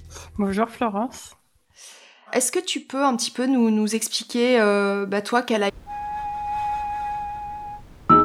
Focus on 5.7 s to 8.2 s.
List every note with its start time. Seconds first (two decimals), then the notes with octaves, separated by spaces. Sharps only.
5.87 G#5
8.10 E2 D#4 G#4 E6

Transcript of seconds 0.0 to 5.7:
Bonjour Florence. Est-ce que tu peux un petit peu nous, nous expliquer, euh, bah, toi, quel a